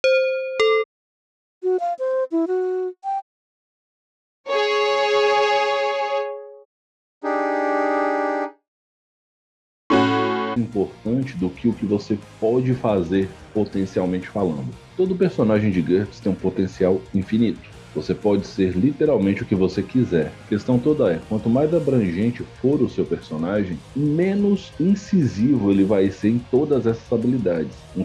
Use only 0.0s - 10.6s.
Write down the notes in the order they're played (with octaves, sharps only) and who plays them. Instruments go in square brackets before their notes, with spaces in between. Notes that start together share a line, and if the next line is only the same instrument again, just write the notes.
[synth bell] C5
A4
[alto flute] F#4
F5
C5
E4
F#4
G5
[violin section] G#4 C#5
[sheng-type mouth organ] D4 D#4 G4 G#4
[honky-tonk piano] A2 C#4 F#4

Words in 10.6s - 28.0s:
importante do que o que você pode fazer potencialmente falando. Todo personagem de GURPS tem um potencial infinito. Você pode ser literalmente o que você quiser. A questão toda é: quanto mais abrangente for o seu personagem, menos incisivo ele vai ser em todas essas habilidades. Um